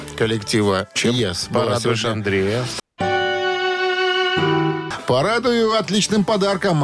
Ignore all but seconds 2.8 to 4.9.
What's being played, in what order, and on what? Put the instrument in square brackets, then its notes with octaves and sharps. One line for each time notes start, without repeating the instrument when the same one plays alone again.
[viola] F#4 [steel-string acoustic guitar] D5 G5
[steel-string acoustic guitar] D#3 E4 G4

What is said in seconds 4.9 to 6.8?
Порадую отличным подарком.